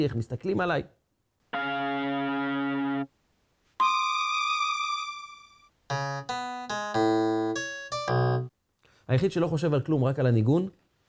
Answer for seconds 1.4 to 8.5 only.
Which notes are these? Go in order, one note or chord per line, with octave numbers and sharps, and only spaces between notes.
C#3 F5
C6 D6 D#6
C#3
B3
G#3
A2
C#5
D5
B1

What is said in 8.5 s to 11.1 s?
היחיד שלא חושב על כלום, רק על הניגון,